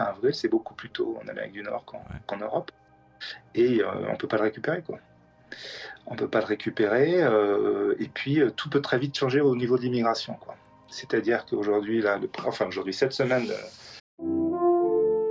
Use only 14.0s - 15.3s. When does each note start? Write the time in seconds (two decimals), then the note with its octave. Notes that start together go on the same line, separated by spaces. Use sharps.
14.20 F2 D3 G3 C4 E4
14.50 F4
14.81 D2 D3 F3 A4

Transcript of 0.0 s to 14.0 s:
avril, c'est beaucoup plus tôt en Amérique du Nord qu'en Europe. Et euh, on ne peut pas le récupérer, quoi. On ne peut pas le récupérer. Euh, et puis, euh, tout peut très vite changer au niveau de l'immigration, quoi. C'est-à-dire qu'aujourd'hui, là, enfin, aujourd'hui, cette semaine, le